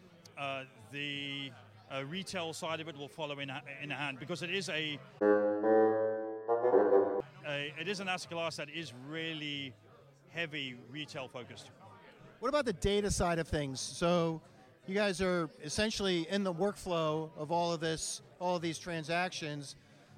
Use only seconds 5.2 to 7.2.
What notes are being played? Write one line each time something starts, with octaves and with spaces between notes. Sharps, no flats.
G#2
A2
A#2
B2
G2
G#2
G2